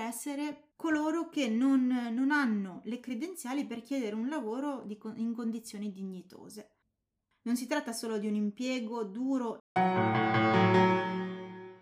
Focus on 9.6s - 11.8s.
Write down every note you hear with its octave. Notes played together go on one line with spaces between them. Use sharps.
F#3 F#5
A2
A2
A2
F#3
F#3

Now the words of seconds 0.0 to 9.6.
essere coloro che non, non hanno le credenziali per chiedere un lavoro di, in condizioni dignitose. Non si tratta solo di un impiego duro